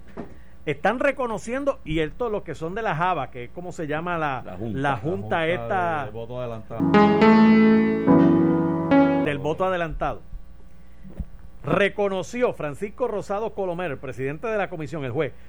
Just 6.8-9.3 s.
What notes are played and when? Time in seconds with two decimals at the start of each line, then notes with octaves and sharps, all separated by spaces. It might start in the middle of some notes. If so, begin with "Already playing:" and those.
Already playing: F#2 E3 B3
6.94 G#3
7.21 A3
8.07 F#2 E3 B3
8.91 C#4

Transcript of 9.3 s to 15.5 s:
del voto adelantado. Reconoció Francisco Rosado Colomer, el presidente de la comisión, el juez,